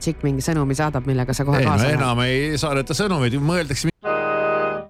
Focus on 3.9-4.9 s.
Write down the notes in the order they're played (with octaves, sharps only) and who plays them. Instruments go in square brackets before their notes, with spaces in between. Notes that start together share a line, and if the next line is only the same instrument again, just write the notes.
[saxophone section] D#2 A#2 G3 G#3 D#5 F#5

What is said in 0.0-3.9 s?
tšikk mingi sõnumi saadab, millega sa kohe ei no kaasa lähed. enam ei saadeta sõnumeid, mõeldakse